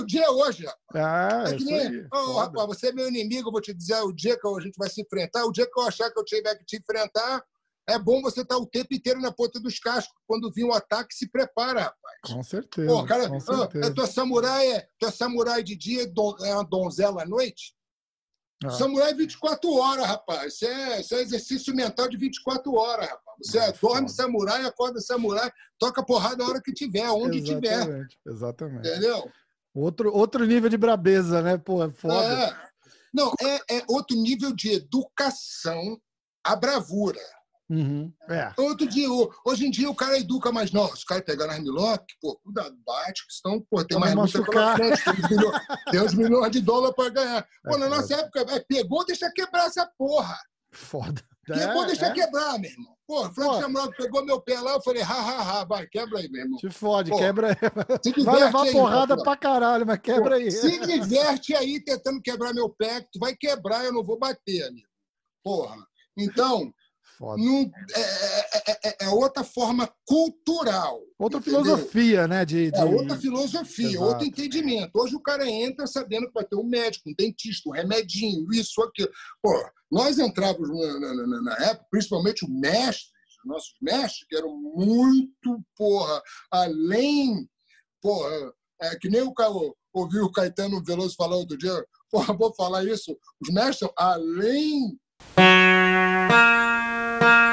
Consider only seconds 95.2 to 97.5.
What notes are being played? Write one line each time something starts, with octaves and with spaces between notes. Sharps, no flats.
F#3
A#3
A#3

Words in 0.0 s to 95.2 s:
O dia é hoje, Ah, é que nem, oh, rapaz, você é meu inimigo, eu vou te dizer o dia que a gente vai se enfrentar, o dia que eu achar que eu tiver que te enfrentar, é bom você estar o tempo inteiro na ponta dos cascos. Quando vir um ataque, se prepara, rapaz. Com certeza. Pô, cara, com certeza. é tua samurai, é, tua samurai de dia é uma donzela à noite? Ah. Samurai 24 é horas, rapaz. Isso é, isso é exercício mental de 24 horas, rapaz. Você é, dorme foda. samurai, acorda samurai, toca porrada a hora que tiver, onde exatamente, tiver. Exatamente. Entendeu? Outro, outro nível de brabeza, né? Pô, é foda. É. Não, é, é outro nível de educação a bravura. Uhum, é. Outro dia, hoje em dia o cara educa mais. Não, os caras pegaram as Miloc, pô, cuidado, bate, que senão pô, tem mais luta tem uns, milhões, de dólares para ganhar. Pô, é, na nossa é. época, pegou, deixa quebrar essa porra. Foda. Pegou, é, deixa é. quebrar, meu irmão. Pô, o Frank Samuel pegou meu pé lá, eu falei, ha, ha, ha, vai, quebra aí, meu irmão. Te fode, pô, quebra aí. Vai levar aí, porrada pra caralho, mas quebra pô, aí. Se diverte aí tentando quebrar meu pé, que tu vai quebrar, eu não vou bater, amigo. Porra. Então, não, é, é, é, é, outra forma cultural. Outra entendeu? filosofia, né? De, de... É outra filosofia, Exato. outro entendimento. Hoje o cara entra sabendo que vai ter um médico, um dentista, um remedinho, isso, aquilo. Pô, nós entrávamos na, na, na época, principalmente os mestres, os nossos mestres, que eram muito, porra, além, porra, é, que nem o ouviu o Caetano Veloso falar outro dia, porra, vou falar isso, os mestres, além